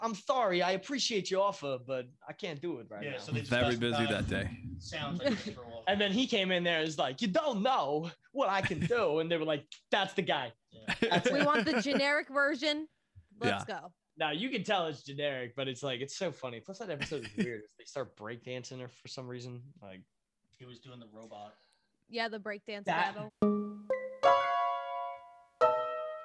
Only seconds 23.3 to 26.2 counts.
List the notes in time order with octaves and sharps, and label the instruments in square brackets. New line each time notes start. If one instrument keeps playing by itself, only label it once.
[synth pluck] G#3 G#4 D6
C5 B6
[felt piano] C#5 F5 B5 [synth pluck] D6 E6 F6
[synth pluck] F#6 C7
[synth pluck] B4 A5 [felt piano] D#5 E6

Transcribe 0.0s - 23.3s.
I'm sorry. I appreciate your offer, but I can't do it right Yeah, now. so they Very busy that day. Sounds like Christopher and then he came in there and was like, "You don't know what I can do," and they were like, "That's the guy." Yeah. We want the generic version. Let's go. Now you can tell it's generic, but it's like it's so funny. Plus that episode is weird. they start breakdancing or for some reason. Like He was doing the robot. Yeah, the breakdance that battle.